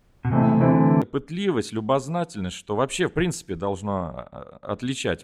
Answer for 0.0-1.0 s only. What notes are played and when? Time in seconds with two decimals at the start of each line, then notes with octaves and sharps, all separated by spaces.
0.25 B2
0.31 C3 E3 A3 C4 E4
0.60 D3 E3 A3 C4 E4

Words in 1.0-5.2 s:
пытливость, любознательность, что вообще, в принципе, должно а, отличать